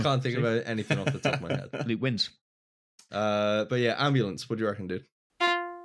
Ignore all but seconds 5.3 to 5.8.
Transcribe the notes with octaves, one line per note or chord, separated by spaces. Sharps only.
F4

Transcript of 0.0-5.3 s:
I can't think See? of anything off the top of my head. Luke wins. Uh, but yeah, ambulance. What do you reckon, dude?